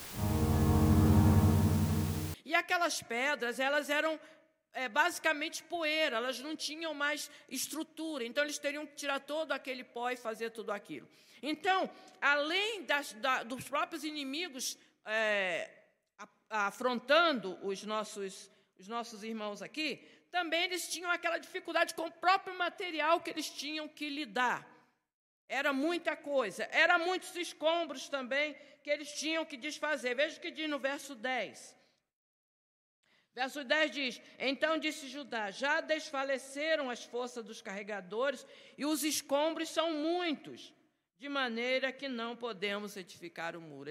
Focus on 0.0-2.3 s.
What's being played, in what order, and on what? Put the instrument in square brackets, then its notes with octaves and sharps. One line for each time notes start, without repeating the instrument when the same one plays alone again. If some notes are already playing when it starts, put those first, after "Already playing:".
[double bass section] F#1 D#2 G#2 D#3 A3